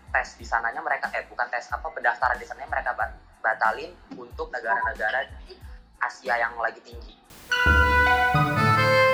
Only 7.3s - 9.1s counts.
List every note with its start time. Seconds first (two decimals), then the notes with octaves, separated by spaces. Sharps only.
7.52 B4 F6 F#6
7.66 D2
8.07 F#5
8.34 D3 D#6
8.56 A2 A4
8.77 C5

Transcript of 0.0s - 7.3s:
tes di sananya mereka eh bukan tes apa pendaftaran di sananya mereka ba- batalin untuk negara-negara di Asia yang lagi tinggi.